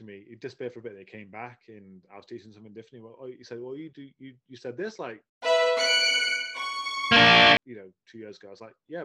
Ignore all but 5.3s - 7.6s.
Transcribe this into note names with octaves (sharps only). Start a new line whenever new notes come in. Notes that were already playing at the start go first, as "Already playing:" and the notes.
B4 E5
F#6 C#7 D7
C#6
A#3 D4